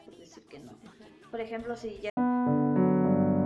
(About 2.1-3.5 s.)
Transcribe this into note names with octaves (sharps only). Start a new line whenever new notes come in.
B3
D3
F#3
G2